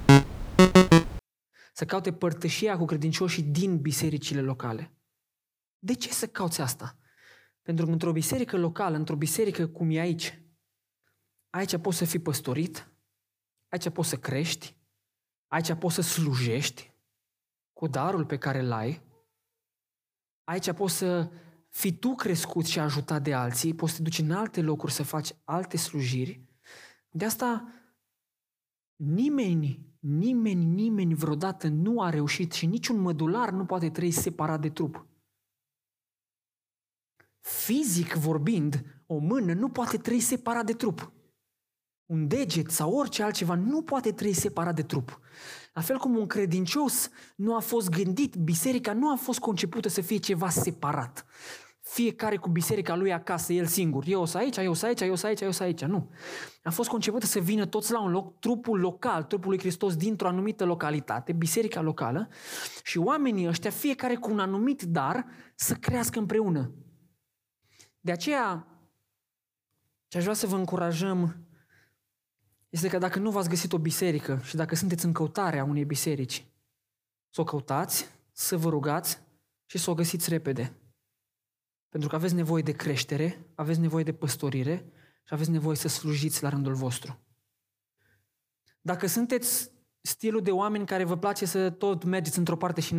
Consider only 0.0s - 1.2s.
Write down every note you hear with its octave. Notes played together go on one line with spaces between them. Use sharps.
C#3
F#3
F#3
E3